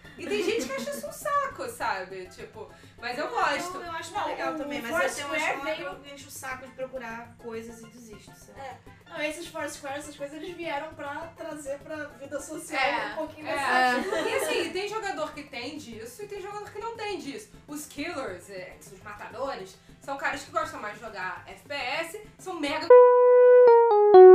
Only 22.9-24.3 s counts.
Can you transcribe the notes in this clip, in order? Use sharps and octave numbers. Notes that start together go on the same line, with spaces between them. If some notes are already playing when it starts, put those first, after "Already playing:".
Already playing: B4
A#4
G#4
F#4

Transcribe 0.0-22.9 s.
E tem gente que acha isso um saco, sabe? Tipo, mas eu gosto. Eu, eu acho Não, legal também, mas eu tenho veio- veio... eu encho o saco de procurar coisas e desisto, sabe? É. Não, esses Foursquare, essas coisas, eles vieram pra trazer pra vida social É, um pouquinho É. dessa. E assim, tem jogador que tem disso e tem jogador que não tem disso. Os killers, é, os matadores, são caras que gostam mais de jogar FPS, são mega